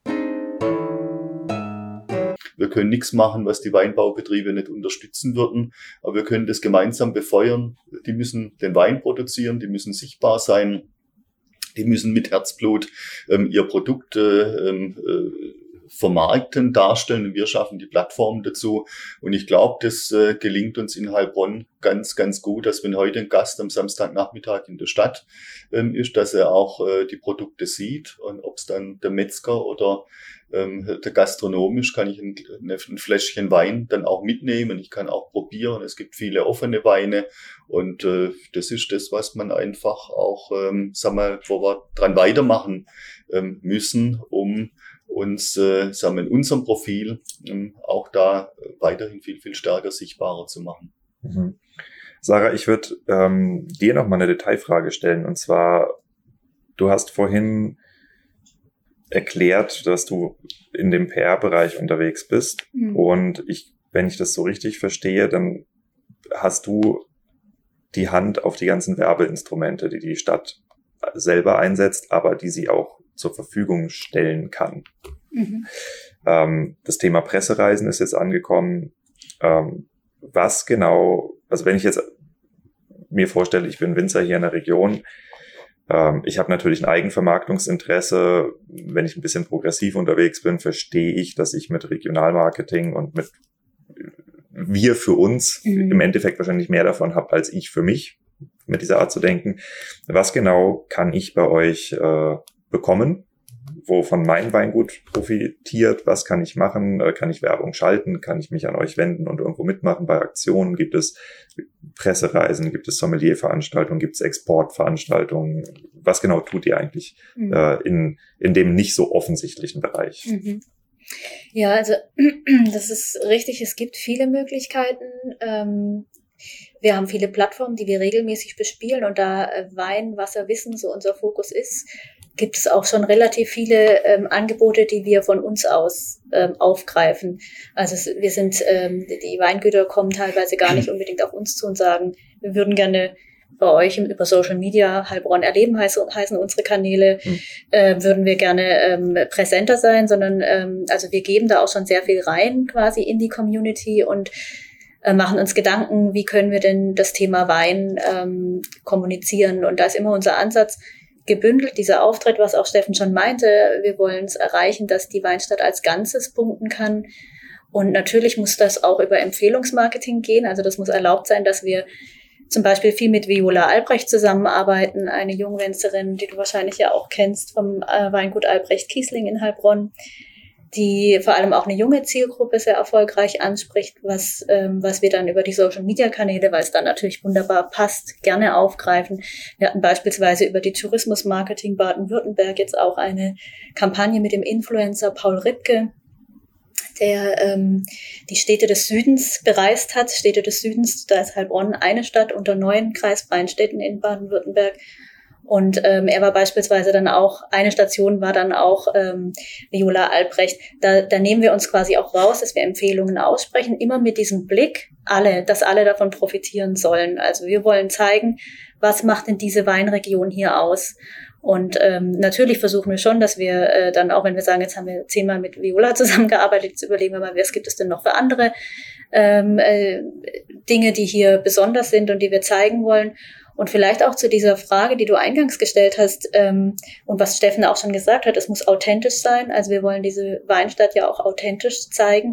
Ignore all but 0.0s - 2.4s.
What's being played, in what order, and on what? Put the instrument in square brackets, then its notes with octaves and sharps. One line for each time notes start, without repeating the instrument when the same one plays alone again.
[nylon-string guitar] C4 D4 D#4 G#4
D#3 E3 D#4 E4 A4 C#5
G#2 E5 G#5
E3 F#3 G3 A3 F#4 G4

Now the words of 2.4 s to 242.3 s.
wir können nichts machen, was die Weinbaubetriebe nicht unterstützen würden, aber wir können das gemeinsam befeuern. Die müssen den Wein produzieren, die müssen sichtbar sein die müssen mit Herzblut ähm, ihr Produkt äh, ähm, äh, vermarkten, darstellen wir schaffen die Plattform dazu. Und ich glaube, das äh, gelingt uns in Heilbronn ganz, ganz gut, dass wenn heute ein Gast am Samstagnachmittag in der Stadt ähm, ist, dass er auch äh, die Produkte sieht und ob es dann der Metzger oder ähm, der gastronomisch kann ich ein, ein, Fläschchen Wein dann auch mitnehmen. Ich kann auch probieren. Es gibt viele offene Weine und äh, das ist das, was man einfach auch, ähm, sag mal, wo wir dran weitermachen ähm, müssen, um uns, äh, sagen wir, in unserem Profil ähm, auch da weiterhin viel, viel stärker sichtbarer zu machen. Mhm. Sarah, ich würde ähm, dir noch mal eine Detailfrage stellen und zwar, du hast vorhin erklärt, dass du in dem PR-Bereich unterwegs bist. Mhm. Und ich, wenn ich das so richtig verstehe, dann hast du die Hand auf die ganzen Werbeinstrumente, die die Stadt selber einsetzt, aber die sie auch zur Verfügung stellen kann. Mhm. Ähm, das Thema Pressereisen ist jetzt angekommen. Ähm, was genau, also wenn ich jetzt mir vorstelle, ich bin Winzer hier in der Region, ähm, ich habe natürlich ein Eigenvermarktungsinteresse. Wenn ich ein bisschen progressiv unterwegs bin, verstehe ich, dass ich mit Regionalmarketing und mit wir für uns mhm. im Endeffekt wahrscheinlich mehr davon habe als ich für mich, mit dieser Art zu denken. Was genau kann ich bei euch äh, bekommen? wovon mein Weingut profitiert, was kann ich machen, äh, kann ich Werbung schalten, kann ich mich an euch wenden und irgendwo mitmachen bei Aktionen, gibt es Pressereisen, gibt es Sommelierveranstaltungen, gibt es Exportveranstaltungen, was genau tut ihr eigentlich mhm. äh, in, in dem nicht so offensichtlichen Bereich? Mhm. Ja, also das ist richtig, es gibt viele Möglichkeiten. Ähm, wir haben viele Plattformen, die wir regelmäßig bespielen und da äh, Wein, Wasser, Wissen so unser Fokus ist, gibt es auch schon relativ viele ähm, Angebote, die wir von uns aus ähm, aufgreifen. Also wir sind, ähm, die Weingüter kommen teilweise gar nicht unbedingt auf uns zu und sagen, wir würden gerne bei euch über Social Media Heilbronn erleben heißen, heißen unsere Kanäle, mhm. äh, würden wir gerne ähm, präsenter sein, sondern ähm, also wir geben da auch schon sehr viel rein quasi in die Community und äh, machen uns Gedanken, wie können wir denn das Thema Wein ähm, kommunizieren. Und da ist immer unser Ansatz, gebündelt, dieser Auftritt, was auch Steffen schon meinte, wir wollen es erreichen, dass die Weinstadt als Ganzes punkten kann. Und natürlich muss das auch über Empfehlungsmarketing gehen. Also das muss erlaubt sein, dass wir zum Beispiel viel mit Viola Albrecht zusammenarbeiten, eine Jungwänzerin, die du wahrscheinlich ja auch kennst vom äh, Weingut Albrecht Kiesling in Heilbronn, die vor allem auch eine junge Zielgruppe sehr erfolgreich anspricht, was, ähm, was wir dann über die Social-Media-Kanäle, weil es dann natürlich wunderbar passt, gerne aufgreifen. Wir hatten beispielsweise über die Tourismus-Marketing Baden-Württemberg jetzt auch eine Kampagne mit dem Influencer Paul Ripke, der ähm, die Städte des Südens bereist hat. Städte des Südens, da ist Heilbronn eine Stadt unter neun kreisfreien Städten in Baden-Württemberg. Und ähm, er war beispielsweise dann auch, eine Station war dann auch ähm, Viola Albrecht. Da, da nehmen wir uns quasi auch raus, dass wir Empfehlungen aussprechen, immer mit diesem Blick, alle, dass alle davon profitieren sollen. Also wir wollen zeigen, was macht denn diese Weinregion hier aus? Und ähm, natürlich versuchen wir schon, dass wir äh, dann auch, wenn wir sagen, jetzt haben wir zehnmal mit Viola zusammengearbeitet, jetzt überlegen wir mal, was gibt es denn noch für andere ähm, äh, Dinge, die hier besonders sind und die wir zeigen wollen. Und vielleicht auch zu dieser Frage, die du eingangs gestellt hast ähm, und was Steffen auch schon gesagt hat, es muss authentisch sein. Also wir wollen diese Weinstadt ja auch authentisch zeigen.